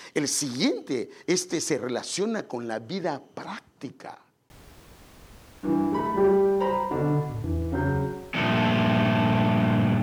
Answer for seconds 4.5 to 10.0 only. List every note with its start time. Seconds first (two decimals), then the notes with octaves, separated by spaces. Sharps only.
5.63 G2 E3
5.92 A3 B5
6.14 G3 G4
6.60 C5 A#5 B5
6.91 B2 D3 D4 F#4
7.30 A2
7.44 E2 E3
7.72 C#3 F#3 G6
8.34 G2 A#2 F3 A3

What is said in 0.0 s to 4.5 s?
El siguiente, este se relaciona con la vida práctica.